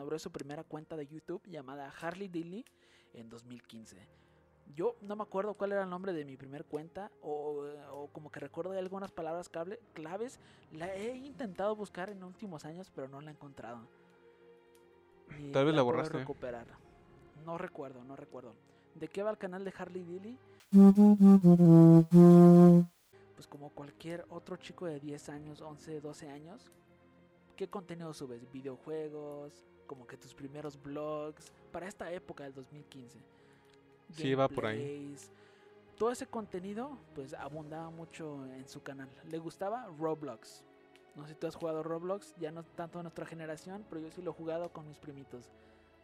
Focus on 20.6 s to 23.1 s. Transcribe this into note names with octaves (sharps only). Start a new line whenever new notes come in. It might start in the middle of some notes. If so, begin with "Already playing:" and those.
G3
G#3
G3
F3
F3
E3
F3